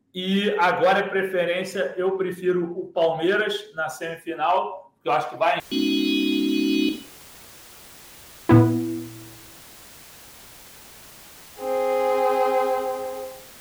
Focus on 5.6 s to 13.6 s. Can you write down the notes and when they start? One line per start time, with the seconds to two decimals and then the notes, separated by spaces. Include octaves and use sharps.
5.72 G#3 B3 C#4 D#4 F#4
8.49 A#2 B3 E4
11.60 C4 G#4